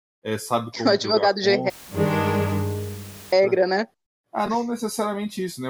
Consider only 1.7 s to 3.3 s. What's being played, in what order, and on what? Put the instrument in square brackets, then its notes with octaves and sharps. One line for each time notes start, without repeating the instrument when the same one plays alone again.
[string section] G2 D#3 G#3 D4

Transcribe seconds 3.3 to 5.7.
regra, né? Ah, não necessariamente isso, né?